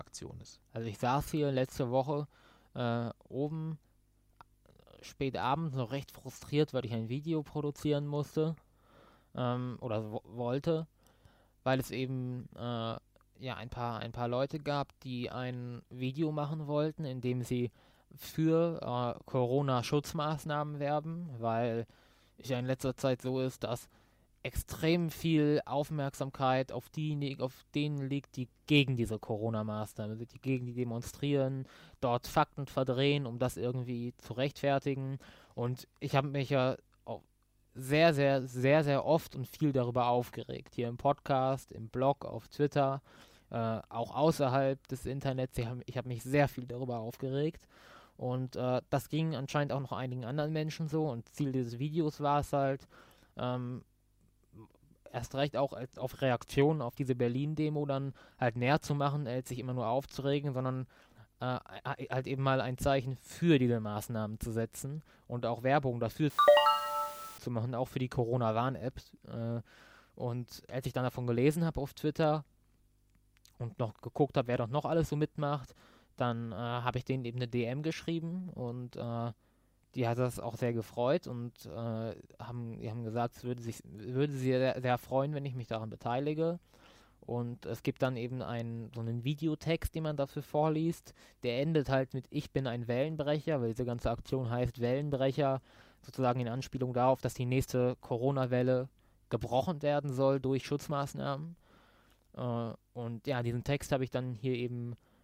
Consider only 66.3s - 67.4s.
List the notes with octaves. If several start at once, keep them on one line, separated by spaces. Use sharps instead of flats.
D6
D5
A5
E6